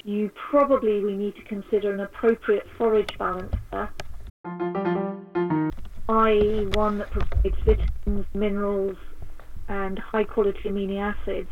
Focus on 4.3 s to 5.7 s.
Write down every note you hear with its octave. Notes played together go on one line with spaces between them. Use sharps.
F3 F4
F3 F4
G3 G4
F3 F4
G3 G4
F3 F4
D#3 D#4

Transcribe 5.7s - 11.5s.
i.e. one that provides vitamins, minerals and high quality amino acids